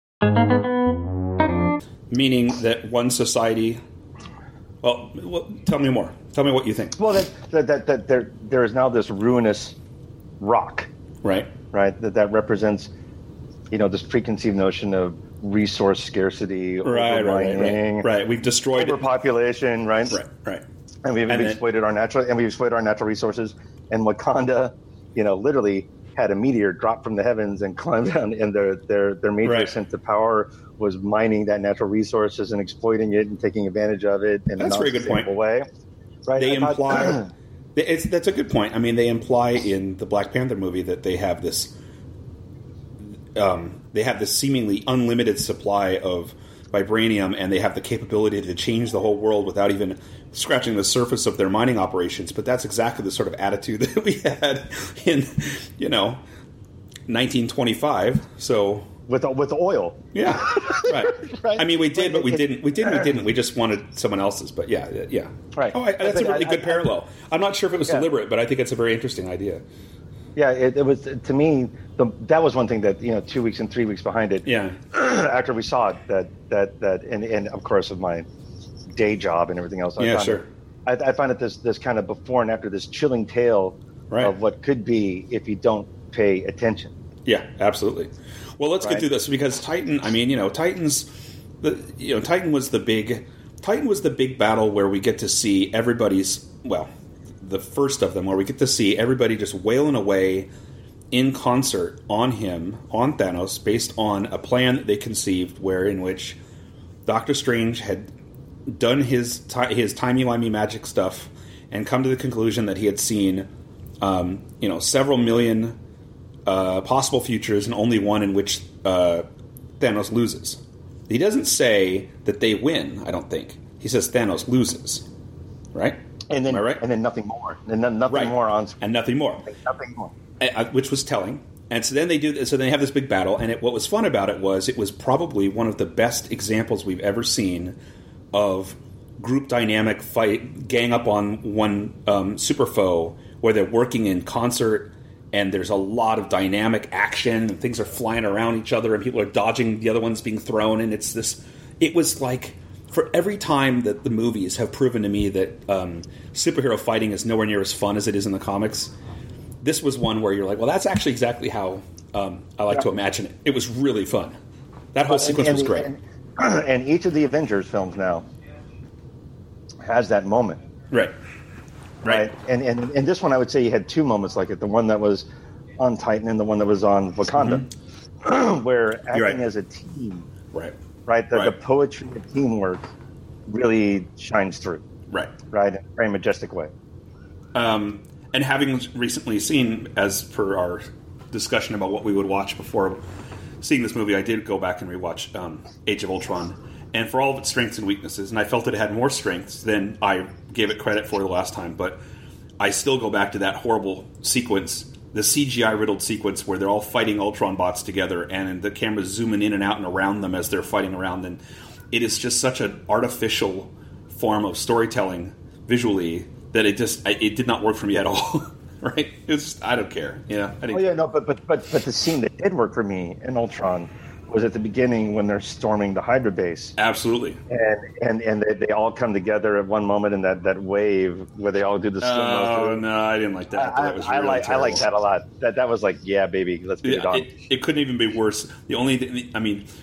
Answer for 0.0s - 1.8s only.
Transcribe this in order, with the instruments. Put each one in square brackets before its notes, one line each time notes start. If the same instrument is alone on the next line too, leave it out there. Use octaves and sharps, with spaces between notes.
[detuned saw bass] G#2 [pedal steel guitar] G#3
[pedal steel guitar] A#3
B3
B3
[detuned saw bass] F2
F#2
[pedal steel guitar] D#4
[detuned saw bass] F2 [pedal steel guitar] D4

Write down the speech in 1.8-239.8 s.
meaning that one society. Well, well, tell me more. Tell me what you think. Well, that that, that, that there there is now this ruinous rock, Right. right? That that represents, you know, this preconceived notion of resource scarcity, Right. Right. Right. Right. We've destroyed it. overpopulation, right? Right. Right. and we've exploited our natural and we've exploited our natural resources. And Wakanda, you know, literally had a meteor drop from the heavens and climb down, and their their their major Right. sense of power was mining that natural resources and exploiting it and taking advantage of it in That's a very good point. way. Right? They I thought- imply. It's, that's a good point. I mean, they imply in the Black Panther movie that they have this. Um, they have this seemingly unlimited supply of vibranium, and they have the capability to change the whole world without even scratching the surface of their mining operations. But that's exactly the sort of attitude that we had in, you know, 1925. So with with oil. yeah, right. Right. I mean, we did, but we didn't. We didn't. We didn't. We just wanted someone else's. But yeah, yeah. Right. Oh, I, that's a really I- good I- parallel. I'm not sure if it was Yeah. deliberate, but I think it's a very interesting idea. Yeah, it, it was to me. The, that was one thing that you know, two weeks and three weeks behind it. Yeah. after we saw it, that that that, and, and of course of my day job and everything else. I Yeah, found sure. It, I, I find it this this kind of before and after this chilling tale Right. of what could be if you don't pay attention. Yeah, absolutely. Well, let's get through this because Titan. I mean, you know, Titans. The you know, Titan was the big. Titan was the big battle where we get to see everybody's well, the first of them where we get to see everybody just wailing away in concert on him, on Thanos, based on a plan that they conceived, where in which Doctor Strange had done his ti- his timey wimey magic stuff and come to the conclusion that he had seen, um, you know, several million uh, possible futures and only one in which uh, Thanos loses. He doesn't say that they win. I don't think he says Thanos loses, right? And then, right? and then nothing more, and then nothing right, more on screen. and nothing more nothing more. uh, which was telling. And so then they do. So they have this big battle, and it, what was fun about it was it was probably one of the best examples we've ever seen of group dynamic fight, gang up on one um, super foe, where they're working in concert, and there's a lot of dynamic action, and things are flying around each other, and people are dodging the other ones being thrown, and it's this. It was like for every time that the movies have proven to me that um, superhero fighting is nowhere near as fun as it is in the comics this was one where you're like, well, that's actually exactly how um, I like to imagine it. It was really fun. That whole sequence and, was great. And, and each of the Avengers films now has that moment, right. right? And, and and this one, I would say, you had two moments like it: the one that was on Titan and the one that was on Wakanda, where acting Mm-hmm. right. as a team, Right. Right? The, the poetry of teamwork really shines through, Right. right? In a very majestic way. Um, and having recently seen, as per our discussion about what we would watch before seeing this movie, I did go back and rewatch um, Age of Ultron. And for all of its strengths and weaknesses, and I felt that it had more strengths than I gave it credit for the last time, but I still go back to that horrible sequence, the CGI riddled sequence where they're all fighting Ultron bots together, and the camera's zooming in and out and around them as they're fighting around. And it is just such an artificial form of storytelling visually that it just it did not work for me at all. right? It's I don't care. Yeah. I Oh didn't, yeah, no, but but but but the scene that did work for me in Ultron was at the beginning when they're storming the Hydra base. Absolutely. and and and they, they all come together at one moment in that, that wave where they all do the Oh no, I didn't like that. I, that was I really like I like that a lot. That that was like yeah, baby, let's get it on. it, it couldn't even be worse. The only, thing, I mean,